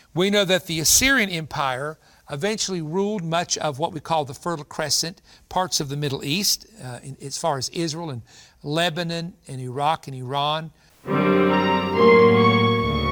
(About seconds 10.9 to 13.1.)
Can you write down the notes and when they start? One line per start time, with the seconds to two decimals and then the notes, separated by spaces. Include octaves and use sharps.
11.08 F#2 D3 G3 C4
11.52 A#5
11.94 A2 F#3 A#3 C#4 C6
12.37 C#6
12.80 D2 C#3 C#6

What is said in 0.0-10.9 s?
we know that the Assyrian Empire eventually ruled much of what we call the Fertile Crescent, parts of the Middle East, uh, in, as far as Israel and Lebanon and Iraq and Iran